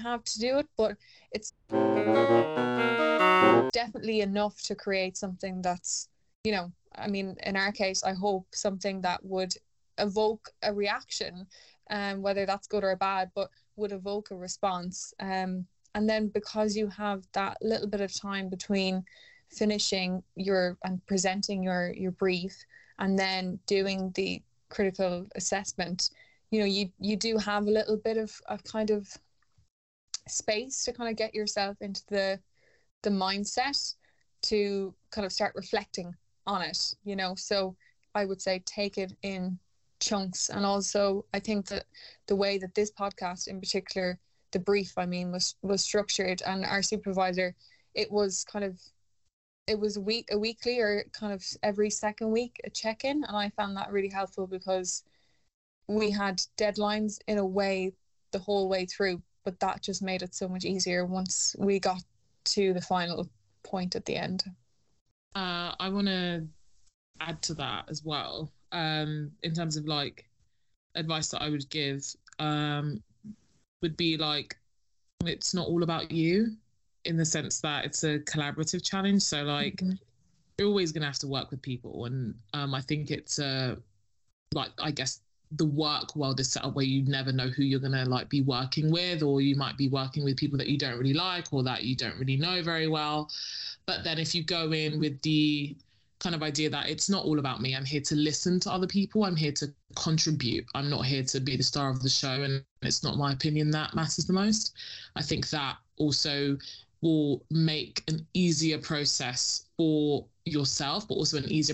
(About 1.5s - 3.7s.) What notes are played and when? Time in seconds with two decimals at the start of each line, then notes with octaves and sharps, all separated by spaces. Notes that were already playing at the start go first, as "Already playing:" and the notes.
1.71 A2 C3
1.93 G#3
2.05 A2
2.13 A#2 C#4
2.28 A#2
2.35 D#3
2.56 B2
2.77 A#3
2.98 D#4
3.19 F#3
3.40 A2 C3
3.51 A#2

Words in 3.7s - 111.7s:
definitely enough to create something that's, you know, I mean, in our case, I hope something that would evoke a reaction, um, whether that's good or bad, but would evoke a response. Um, and then because you have that little bit of time between finishing your and presenting your your brief and then doing the critical assessment you know you you do have a little bit of a kind of space to kind of get yourself into the the mindset to kind of start reflecting on it you know? So i would say take it in chunks. And also i think that the way that this podcast in particular the brief I mean was was structured and our supervisor it was kind of it was a week a weekly or kind of every second week a check-in. And I found that really helpful because we had deadlines in a way the whole way through but that just made it so much easier once we got to the final point at the end. Uh, I want to add to that as well um, in terms of like advice that I would give um, would be like it's not all about you in the sense that it's a collaborative challenge. So like mm-hmm. you're always gonna have to work with people, and um, I think it's uh, like I guess the work world is set up where you never know who you're gonna like be working with, or you might be working with people that you don't really like or that you don't really know very well. But then if you go in with the kind of idea that it's not all about me. I'm here to listen to other people. I'm here to contribute. I'm not here to be the star of the show. And it's not my opinion that matters the most. I think that also will make an easier process for yourself, but also an easier